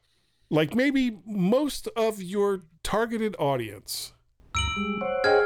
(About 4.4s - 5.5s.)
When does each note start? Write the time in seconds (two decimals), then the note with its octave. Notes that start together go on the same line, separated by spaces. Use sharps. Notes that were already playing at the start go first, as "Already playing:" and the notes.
4.55 D2 G2 A#5 E6 D7 F#7
4.76 G3 G#3
5.01 C5 C#5 F#5
5.24 G#4 D#5 G5 F6 G#6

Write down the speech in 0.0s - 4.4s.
Like maybe most of your targeted audience,